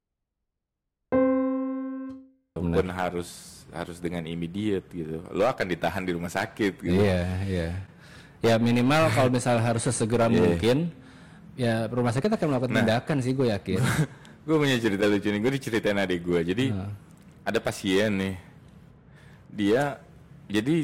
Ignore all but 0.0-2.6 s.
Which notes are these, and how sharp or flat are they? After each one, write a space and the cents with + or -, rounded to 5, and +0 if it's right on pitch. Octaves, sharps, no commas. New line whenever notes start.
C4 +25 C5 -20